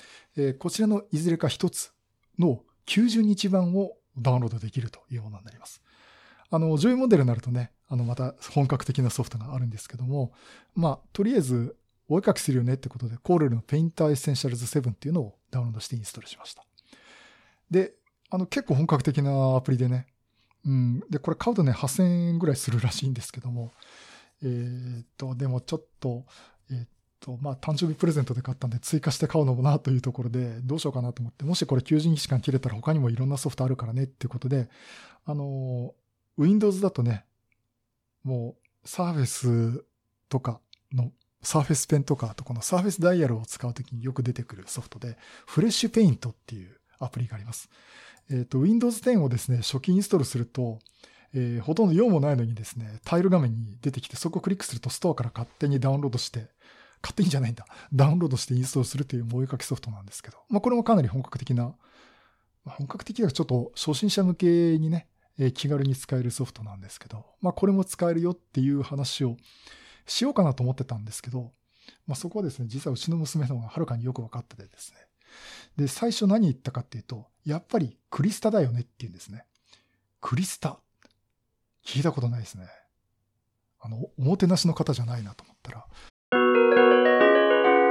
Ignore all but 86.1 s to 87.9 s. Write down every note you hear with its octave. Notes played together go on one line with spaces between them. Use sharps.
B3 F#4 B4
A#4
C#5
B3 F#4 B4
C#5
D#5
C#4 F4 G#4 D#5
C#5
B4
C#4 F4 G#4 F#5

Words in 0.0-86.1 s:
えー、こちらのいずれか一つ の90日版をダウンロードできるというものになります。あの、上位モデルになるとね、あの、また本格的なソフトがあるんですけども、まあ、とりあえず、お絵かきするよねってことで、 Corel の Painter Essentials 7っていうのをダウンロードしてインストールしました。で、あの結構本格的なアプリでね、うん。で、これ買うとね、8000円ぐらいするらしいんですけども、えー、っと、でもちょっと、えー、っ と、まあ、誕生日プレゼントで買ったんで追加して買うのもなというところで、どうしようかなと思って、もしこれ90日間切れたら他にもいろんなソフトあるからねっていうことで、あの、Windows だとね、もう、サーフェスとかの、サーフェスペンとか、あとこのサーフェスダイヤルを使うときによく出てくるソフトで、フレッシュペイントっていうアプリがあります。えっ、ー、と、Windows 10をですね、初期インストールすると、えー、ほとんど用もないのにですね、タイル画面に出てきて、そこをクリックするとストアから勝手にダウンロードして、勝手にじゃないんだ。ダウンロードしてインストールするという萌え書きソフトなんですけど、まあこれもかなり本格的な、本格的はちょっと初心者向けにね、えー、気軽に使えるソフトなんですけど、まあこれも使えるよっていう話をしようかなと思ってたんですけど、まあそこはですね、実はうちの娘の方がはるかによく分かっててですね。で、最初何言ったかっていうと、やっぱりクリスタだよねって言うんですね。クリスタ？聞いたことないですね。あの、おもてなしの方じゃないなと思ったら、